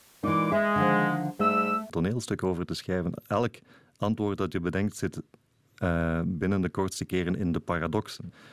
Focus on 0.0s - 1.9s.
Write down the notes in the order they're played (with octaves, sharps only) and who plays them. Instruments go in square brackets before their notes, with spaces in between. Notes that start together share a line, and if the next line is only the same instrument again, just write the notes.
[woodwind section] A#2 G#3 D6 [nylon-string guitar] E3 D#4
[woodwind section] G#3 [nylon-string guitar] E5
[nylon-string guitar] D3 D#3 F3
[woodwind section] G#2 G3 E6 [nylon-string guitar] A3